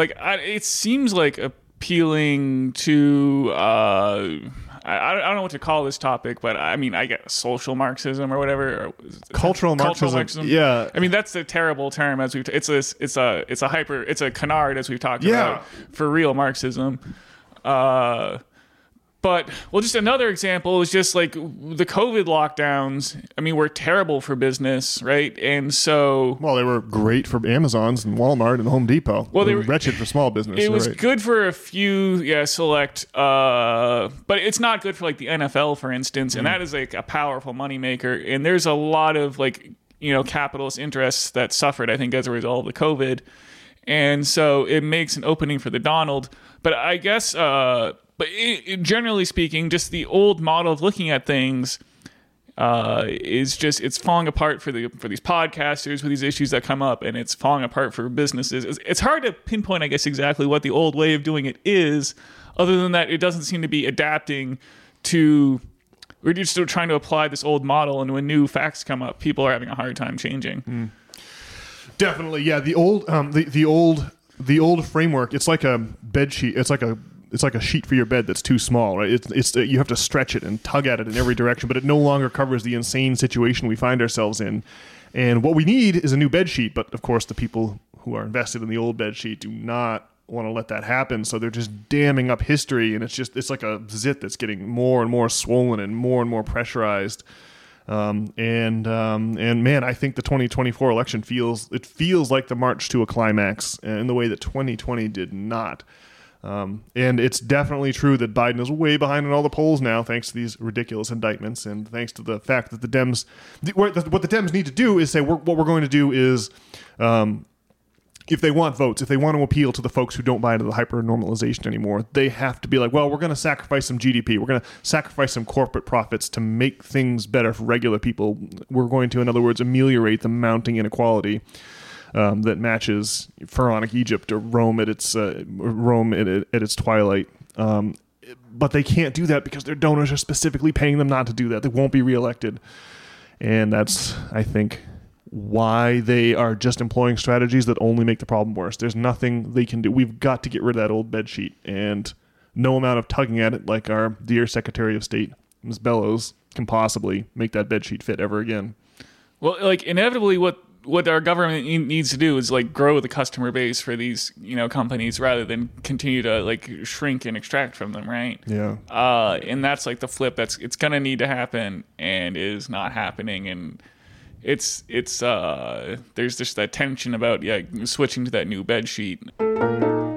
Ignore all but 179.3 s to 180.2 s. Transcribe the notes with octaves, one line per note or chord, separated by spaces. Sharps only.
A3 A4
A4
A#2 A#4
D#4 A4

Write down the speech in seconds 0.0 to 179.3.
Like I, it seems like appealing to uh, I, I don't know what to call this topic, but I mean, I get social Marxism or whatever. Or, Cultural Marxism, yeah. I mean, that's a terrible term as we've. It's a it's a it's a hyper it's a canard as we've talked Yeah. about for real Marxism. Uh, but well, just another example is just like the COVID lockdowns. I mean, were terrible for business, right? And so Well, they were great for Amazon's and Walmart and Home Depot. Well, they were were- wretched for small business. it was right. good for a few yeah select uh but it's not good for like the nfl for instance and that is like a powerful moneymaker and there's a lot of like you know capitalist interests that suffered i think as a result of the covid and so it makes an opening for the donald but i guess uh but i i- generally speaking just the old model of looking at things uh, is just it's falling apart for the for these podcasters with these issues that come up, and it's falling apart for businesses. It's, it's hard to pinpoint, I guess, exactly what the old way of doing it is. Other than that, it doesn't seem to be adapting to. We're just still trying to apply this old model, and when new facts come up, people are having a hard time changing. Definitely, yeah. The old, um, the the old, the old framework. It's like a bed sheet. It's like a it's like a sheet for your bed that's too small, right? It's it's you have to stretch it and tug at it in every direction, but it no longer covers the insane situation we find ourselves in. And what we need is a new bed sheet. But of course, the people who are invested in the old bed sheet do not want to let that happen. So they're just damming up history, and it's just it's like a zit that's getting more and more swollen and more and more pressurized. Um, and um, and man, I think the 2024 election feels it feels like the march to a climax in the way that 2020 did not. Um, and it's definitely true that Biden is way behind in all the polls now, thanks to these ridiculous indictments, and thanks to the fact that the Dems, the, what the what the Dems need to do is say, we're, what we're going to do is, um, if they want votes, if they want to appeal to the folks who don't buy into the hyper normalization anymore, they have to be like, well, we're going to sacrifice some GDP. We're going to sacrifice some corporate profits to make things better for regular people. We're going to, in other words, ameliorate the mounting inequality um, that matches pharaonic Egypt or Rome at its uh, Rome at, at its twilight. Um, but they can't do that because their donors are specifically paying them not to do that. They won't be reelected, and that's I think why they are just employing strategies that only make the problem worse. There's nothing they can do. We've got to get rid of that old bed sheet, and no amount of tugging at it, like our dear Secretary of State, Ms. Bellows, can possibly make that bed sheet fit ever again. Well, like inevitably, what what our government needs to do is like grow the customer base for these you know companies rather than continue to like shrink and extract from them, right? Yeah. Uh, and that's like the flip that's it's gonna need to happen and is not happening and it's it's uh there's just that tension about yeah switching to that new bed sheet